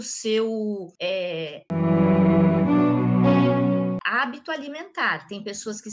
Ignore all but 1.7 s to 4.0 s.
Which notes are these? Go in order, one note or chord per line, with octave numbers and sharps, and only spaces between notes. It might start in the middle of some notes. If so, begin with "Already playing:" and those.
Already playing: F#2 E3 G3
B2 F#3 D4
C#4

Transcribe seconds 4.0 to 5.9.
hábito alimentar. Tem pessoas que